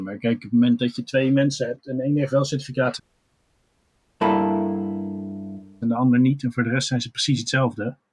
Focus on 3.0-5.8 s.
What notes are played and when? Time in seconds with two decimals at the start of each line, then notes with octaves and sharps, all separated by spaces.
4.21 G2 A#3 E4 A4 B5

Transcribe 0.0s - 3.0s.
Maar kijk, op het moment dat je twee mensen hebt en één heeft wel certificaten